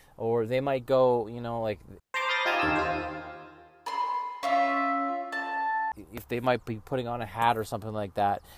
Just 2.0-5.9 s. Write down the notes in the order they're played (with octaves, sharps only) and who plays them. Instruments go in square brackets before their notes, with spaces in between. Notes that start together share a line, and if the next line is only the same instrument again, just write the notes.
[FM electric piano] C5 A5 A#5 C6 D6
B5 D#6 F6 G6 A6 A#6
D#4 F4 G4 G#5 A5 D#6
D#2 F5 A5 E6
F4 C5
[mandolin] B5 C6
C#4 F4 E5
A5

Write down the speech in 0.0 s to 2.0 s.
Or they might go, you know, like